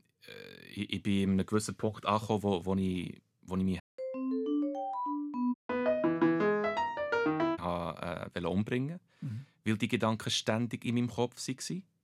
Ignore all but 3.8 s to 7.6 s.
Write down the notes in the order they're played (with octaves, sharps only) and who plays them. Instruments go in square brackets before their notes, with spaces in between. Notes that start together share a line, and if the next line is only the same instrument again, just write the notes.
[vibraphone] C5
C4
A4
D4
C#5
G5
B5
D4
B3
[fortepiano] B3
D#5
E3
E3
G#3
E5
A#5
D5
A#4
D#3
E4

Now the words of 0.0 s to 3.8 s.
äh, ich, ich bin an einem gewissen Punkt angekommen, wo, wo, ich, wo ich mich